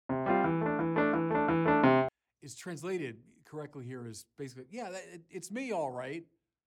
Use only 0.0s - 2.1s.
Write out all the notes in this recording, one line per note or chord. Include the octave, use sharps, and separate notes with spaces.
C3
G3 C4 F4
E3
A3 D4
E3
A3 D4
E3
A3 D4
E3
A3 D4
C3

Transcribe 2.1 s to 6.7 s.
is translated correctly here as basically, yeah, it's me, all right.